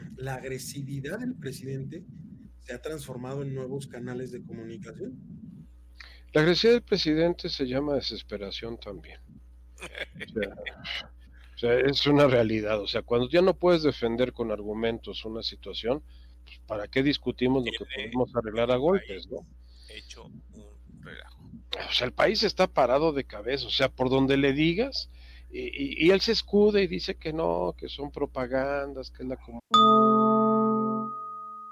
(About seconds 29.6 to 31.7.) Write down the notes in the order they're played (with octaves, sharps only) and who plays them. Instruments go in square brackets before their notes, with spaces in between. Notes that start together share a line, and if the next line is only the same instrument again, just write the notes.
[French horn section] C3 A3 [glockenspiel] D#6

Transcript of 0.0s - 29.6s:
la agresividad del presidente se ha transformado en nuevos canales de comunicación. la agresividad del presidente se llama desesperación también. O sea, o sea, es una realidad. O sea, cuando ya no puedes defender con argumentos una situación, pues, ¿para qué discutimos lo que podemos arreglar a golpes, no? Hecho un relajo. o sea, el país está parado de cabeza, o sea, por donde le digas, y, y- él se escuda y dice que no, que son propagandas, que, es la,